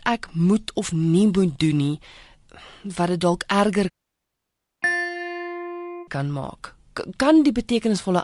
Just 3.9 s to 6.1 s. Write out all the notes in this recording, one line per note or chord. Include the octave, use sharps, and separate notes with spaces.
F4 A6